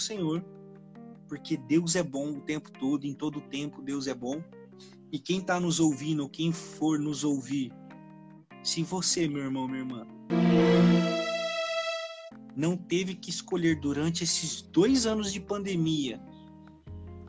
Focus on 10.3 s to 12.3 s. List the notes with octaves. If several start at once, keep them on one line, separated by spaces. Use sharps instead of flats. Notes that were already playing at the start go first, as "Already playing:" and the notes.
Already playing: F3 A#3 E4
E5
E5